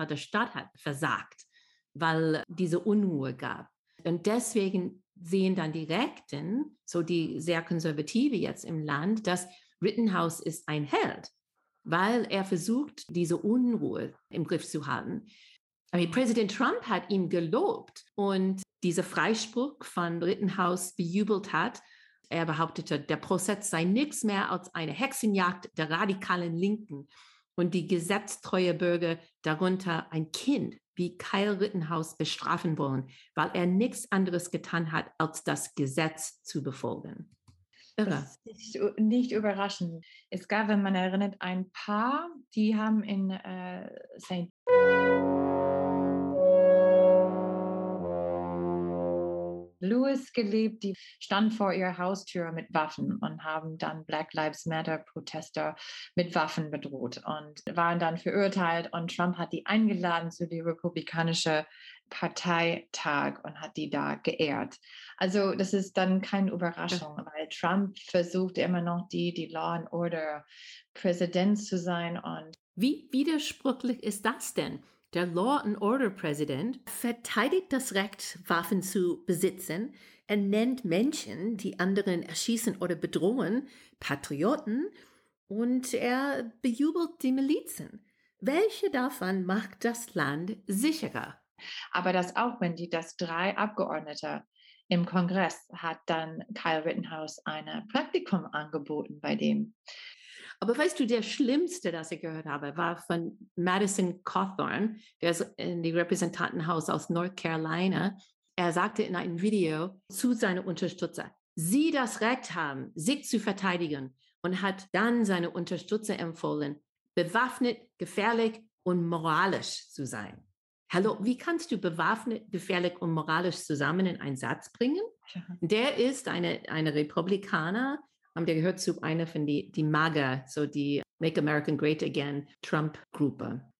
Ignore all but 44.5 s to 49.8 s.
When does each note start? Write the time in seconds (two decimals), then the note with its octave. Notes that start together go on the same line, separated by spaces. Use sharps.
44.68 F#2 C#3 F#3 B4
46.32 G#2 F#3 C#5
47.97 F2 F3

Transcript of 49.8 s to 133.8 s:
Louis gelebt, die standen vor ihrer Haustür mit Waffen und haben dann Black Lives Matter Protester mit Waffen bedroht und waren dann verurteilt und Trump hat die eingeladen zu die republikanische Parteitag und hat die da geehrt. Also das ist dann keine Überraschung, weil Trump versucht immer noch die, die Law and Order Präsident zu sein. Und Wie widersprüchlich ist das denn? Der Law and Order Präsident verteidigt das Recht, Waffen zu besitzen. Er nennt Menschen, die anderen erschießen oder bedrohen, Patrioten und er bejubelt die Milizen. Welche davon macht das Land sicherer? Aber das auch, wenn die das drei Abgeordnete im Kongress hat dann Kyle Rittenhouse ein Praktikum angeboten bei dem. Aber weißt du, der schlimmste, das ich gehört habe, war von Madison Cawthorn, der ist in die Repräsentantenhaus aus North Carolina. Er sagte in einem Video zu seinen Unterstützer, sie das Recht haben, sich zu verteidigen und hat dann seine Unterstützer empfohlen, bewaffnet, gefährlich und moralisch zu sein. Hallo, wie kannst du bewaffnet, gefährlich und moralisch zusammen in einen Satz bringen? Der ist eine, eine Republikaner, der gehört zu einer von die, die MAGA, so die Make American Great Again Trump-Gruppe.